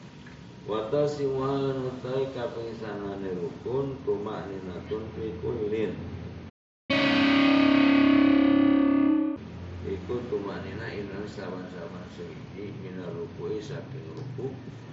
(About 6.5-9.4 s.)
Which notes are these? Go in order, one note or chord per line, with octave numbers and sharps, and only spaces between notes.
C#4 D#4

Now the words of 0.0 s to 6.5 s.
Wata siwalan utai kapingsanane rukun tumak ninatun fi kullin.